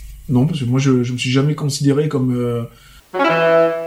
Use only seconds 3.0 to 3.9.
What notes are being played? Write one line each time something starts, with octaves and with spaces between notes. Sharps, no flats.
F#3
C#4
E4
E3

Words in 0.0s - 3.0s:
non parce que moi je je me suis jamais considéré comme euh,